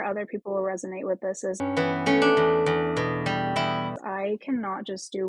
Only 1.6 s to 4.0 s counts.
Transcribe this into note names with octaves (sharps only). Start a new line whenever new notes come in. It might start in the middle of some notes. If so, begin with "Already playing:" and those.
Already playing: G2 C#4
E3 B3
A3 C#4
D4
E2
E2
B2
G3
E2 E4